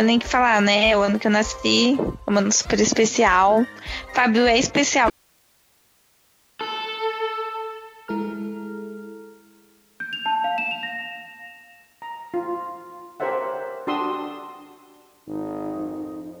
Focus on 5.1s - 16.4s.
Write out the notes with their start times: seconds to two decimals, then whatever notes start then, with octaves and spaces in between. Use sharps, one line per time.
6.61 A4
8.08 G#3 E4 G#4 A4 A#5 F6
10.00 G6
10.13 F7
10.26 A5
10.44 F5
10.58 E7
10.71 F7
10.83 A#6
12.02 A#5
12.34 F4
13.20 G4 A#4 C5 C#5 E5 F#5
13.87 D4 F#4 G4 C6 D#6 E6
15.27 G#1 D#4
15.76 F2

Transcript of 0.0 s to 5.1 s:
nem que falar, né? O ano que eu nasci, um ano super especial. Fábio é especial,